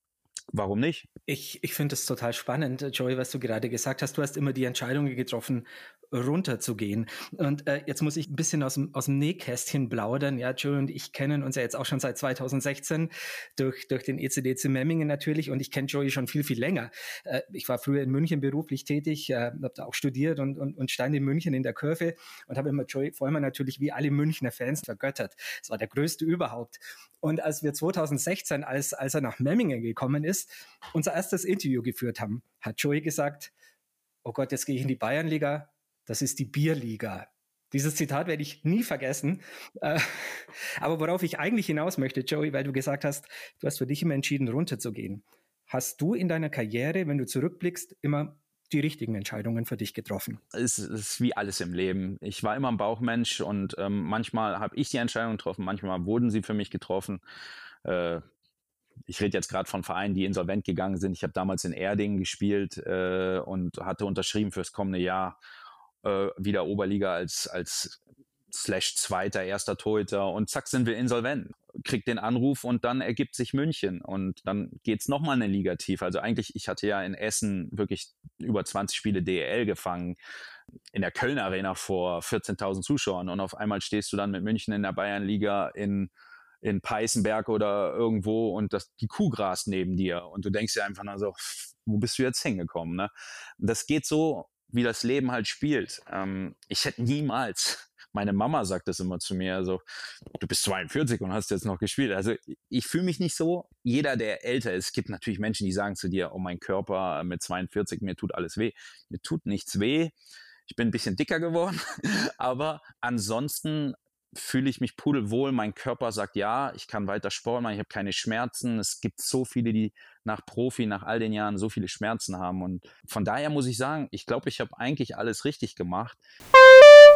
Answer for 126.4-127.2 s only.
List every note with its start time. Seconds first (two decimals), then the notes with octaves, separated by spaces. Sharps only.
126.54 C5
126.82 D5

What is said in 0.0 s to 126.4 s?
Warum nicht? Ich, ich finde es total spannend, Joey, was du gerade gesagt hast. Du hast immer die Entscheidungen getroffen, runterzugehen. Und äh, jetzt muss ich ein bisschen aus dem, aus dem Nähkästchen plaudern. Ja, Joey und ich kennen uns ja jetzt auch schon seit 2016 durch, durch den ECDC Memmingen natürlich und ich kenne Joey schon viel, viel länger. Äh, ich war früher in München beruflich tätig, äh, habe da auch studiert und, und, und stand in München in der Kurve und habe immer Joey vor allem natürlich wie alle Münchner Fans vergöttert. Es war der größte überhaupt. Und als wir 2016, als, als er nach Memmingen gekommen ist, unser erstes Interview geführt haben, hat Joey gesagt, oh Gott, jetzt gehe ich in die Bayernliga, das ist die Bierliga. Dieses Zitat werde ich nie vergessen. Äh, aber worauf ich eigentlich hinaus möchte, Joey, weil du gesagt hast, du hast für dich immer entschieden, runterzugehen. Hast du in deiner Karriere, wenn du zurückblickst, immer die richtigen Entscheidungen für dich getroffen? Es ist wie alles im Leben. Ich war immer ein Bauchmensch und ähm, manchmal habe ich die Entscheidung getroffen, manchmal wurden sie für mich getroffen. Äh, ich rede jetzt gerade von Vereinen, die insolvent gegangen sind. Ich habe damals in Erding gespielt äh, und hatte unterschrieben fürs kommende Jahr äh, wieder Oberliga als, als slash zweiter, erster Torhüter und zack sind wir insolvent. Kriegt den Anruf und dann ergibt sich München und dann geht's nochmal eine Liga tief. Also eigentlich, ich hatte ja in Essen wirklich über 20 Spiele DEL gefangen, in der Köln Arena vor 14.000 Zuschauern und auf einmal stehst du dann mit München in der Bayernliga in in Peißenberg oder irgendwo und das, die Kuh grast neben dir und du denkst dir einfach nur so, wo bist du jetzt hingekommen? Ne? Das geht so wie das Leben halt spielt. Ähm, ich hätte niemals, meine Mama sagt das immer zu mir, also du bist 42 und hast jetzt noch gespielt. Also ich fühle mich nicht so. Jeder, der älter ist, gibt natürlich Menschen, die sagen zu dir, oh mein Körper mit 42, mir tut alles weh. Mir tut nichts weh. Ich bin ein bisschen dicker geworden, aber ansonsten fühle ich mich pudelwohl. Mein Körper sagt ja, ich kann weiter Sport machen, ich habe keine Schmerzen. Es gibt so viele, die nach Profi, nach all den Jahren so viele Schmerzen haben. Und von daher muss ich sagen, ich glaube, ich habe eigentlich alles richtig gemacht.